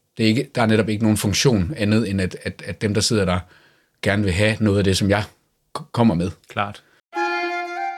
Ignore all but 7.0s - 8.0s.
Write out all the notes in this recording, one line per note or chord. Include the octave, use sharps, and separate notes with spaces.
F4 G#5
F5
F5
F5
G5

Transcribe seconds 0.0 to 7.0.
Det er ikke, der er netop ikke nogen funktion andet, end at, at, at dem, der sidder der, gerne vil have noget af det, som jeg kommer med. Klart,